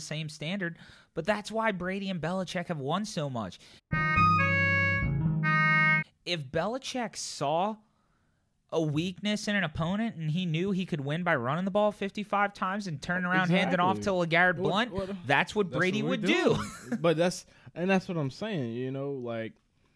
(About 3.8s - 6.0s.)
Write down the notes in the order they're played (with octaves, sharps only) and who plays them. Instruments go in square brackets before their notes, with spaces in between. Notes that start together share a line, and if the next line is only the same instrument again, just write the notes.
[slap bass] D#3 F3 [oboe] D#4
[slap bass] G2 E3 F3 [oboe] D#6
[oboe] C#5
[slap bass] A1 C#3
D#3 F3 G#3
[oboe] D#4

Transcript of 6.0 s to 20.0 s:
If Belichick saw a weakness in an opponent and he knew he could win by running the ball 55 times and turn around handing off to Exactly. LeGarrette What- Blunt, what- that's what That's Brady what would we're do. but that's and that's what I'm saying. You know, like